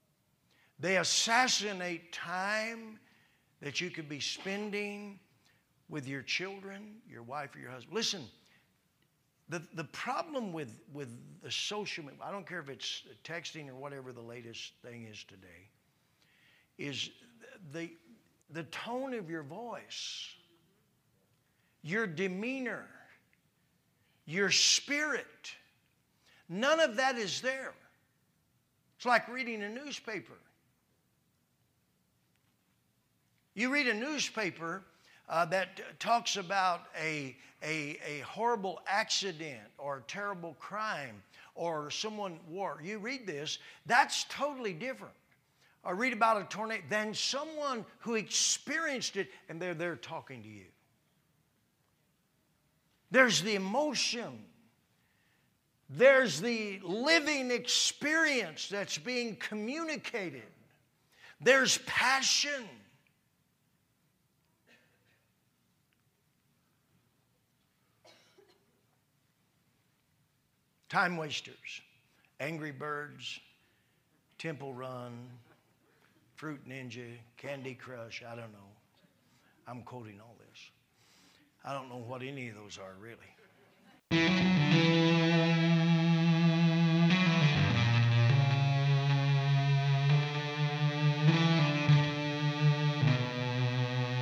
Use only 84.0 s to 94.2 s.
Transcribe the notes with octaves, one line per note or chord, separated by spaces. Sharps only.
E3
F#3
F#3
D3
E3
F#3
E3
D3
G2
A#2
C#3
D3
E3
D3
D3
A#2
B2